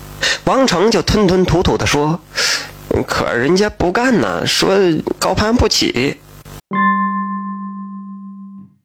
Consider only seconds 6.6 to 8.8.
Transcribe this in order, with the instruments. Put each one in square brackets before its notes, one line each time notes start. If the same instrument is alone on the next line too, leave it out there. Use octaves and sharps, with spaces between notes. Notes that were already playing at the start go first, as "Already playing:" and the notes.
[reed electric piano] G3 C6 A6